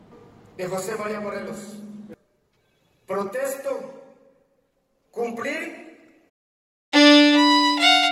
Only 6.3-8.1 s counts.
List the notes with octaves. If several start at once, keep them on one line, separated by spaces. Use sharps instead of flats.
D4 D5
B5
F5 F#5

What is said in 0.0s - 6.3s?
De José María Morelos. Protesto cumplir